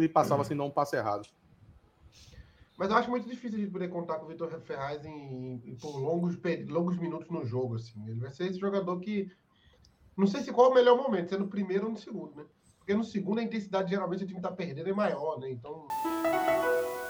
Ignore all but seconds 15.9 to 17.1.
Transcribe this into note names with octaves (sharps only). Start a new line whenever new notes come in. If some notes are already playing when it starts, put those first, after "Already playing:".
Already playing: A5
E4
E5
F#4 F#5
E5
B4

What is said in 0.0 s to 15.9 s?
ele passava sem dar um passe errado. Mas eu acho muito difícil gente poder contar com o Vitor Ferraz em, em, por longos, longos minutos no jogo. Assim. Ele vai ser esse jogador que. Não sei se qual é o melhor momento, se é no primeiro ou no segundo, né? Porque no segundo a intensidade geralmente o time está perdendo é maior, né? Então